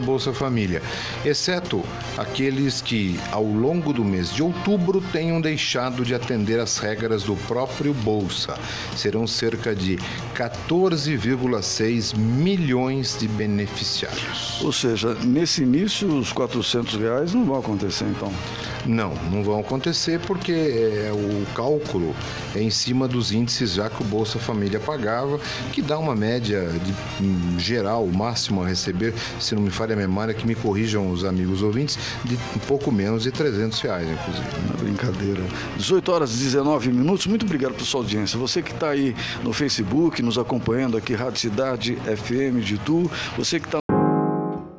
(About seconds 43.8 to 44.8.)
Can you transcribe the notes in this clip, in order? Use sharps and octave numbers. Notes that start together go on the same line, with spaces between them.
D#3 F3 F#3 G#3 C4